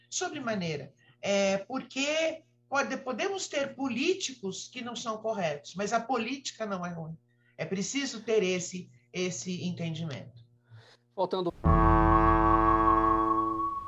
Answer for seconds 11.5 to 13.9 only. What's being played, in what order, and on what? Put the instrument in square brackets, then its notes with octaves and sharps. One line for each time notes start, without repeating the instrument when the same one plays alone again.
[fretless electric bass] F1 E2 [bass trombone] A2 [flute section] C#6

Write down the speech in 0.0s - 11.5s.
Sobremaneira. É, porque pode, podemos ter políticos que não são corretos, mas a política não é ruim. É preciso ter esse, esse entendimento. Faltando